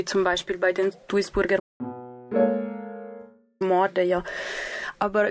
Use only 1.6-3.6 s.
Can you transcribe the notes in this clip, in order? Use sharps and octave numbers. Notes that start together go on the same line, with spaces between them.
B2
G#3 A#3 A4 C#5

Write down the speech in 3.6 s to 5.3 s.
Morde, ja. Aber